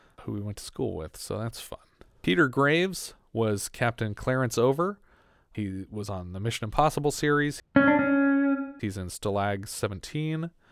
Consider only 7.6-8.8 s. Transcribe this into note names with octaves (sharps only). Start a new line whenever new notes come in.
C#4
D4
C#4